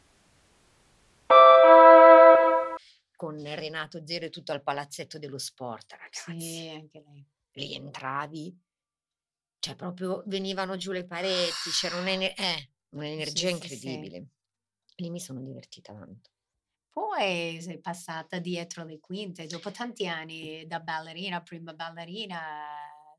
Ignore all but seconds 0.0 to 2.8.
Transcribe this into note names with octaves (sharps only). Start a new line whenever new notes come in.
C5 E5 D6 E6
E4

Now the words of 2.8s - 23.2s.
con Renato Zero e tutto al palazzetto dello sport, ragazzi, anche lei. lì entravi, cioè proprio venivano giù le pareti, c'era un'ener- eh, un'energia Sì, sì, sì. incredibile. Lì mi sono divertita tanto. Poi sei passata dietro le quinte, dopo tanti anni da ballerina, prima ballerina.